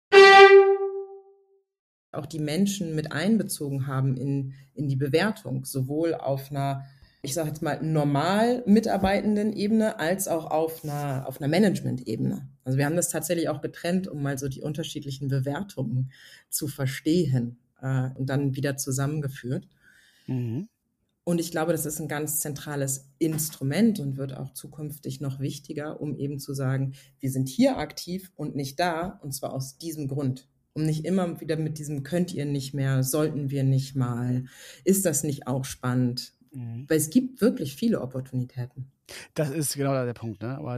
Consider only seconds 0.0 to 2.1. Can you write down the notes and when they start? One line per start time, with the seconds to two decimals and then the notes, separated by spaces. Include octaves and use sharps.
0.13 G4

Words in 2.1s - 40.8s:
auch die Menschen mit einbezogen haben in, in die Bewertung, sowohl auf einer ich sage jetzt mal, normal mitarbeitenden Ebene als auch auf einer, auf einer Management-Ebene. Also wir haben das tatsächlich auch getrennt, um mal so die unterschiedlichen Bewertungen zu verstehen äh, und dann wieder zusammengeführt. Mhm. Und ich glaube, das ist ein ganz zentrales Instrument und wird auch zukünftig noch wichtiger, um eben zu sagen, wir sind hier aktiv und nicht da, und zwar aus diesem Grund. Um nicht immer wieder mit diesem könnt ihr nicht mehr, sollten wir nicht mal, ist das nicht auch spannend, Mhm. Weil es gibt wirklich viele Opportunitäten. Das ist genau der Punkt, ne? Aber